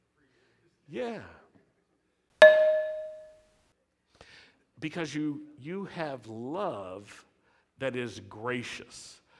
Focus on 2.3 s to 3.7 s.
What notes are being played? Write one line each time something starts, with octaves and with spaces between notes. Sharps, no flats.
D#5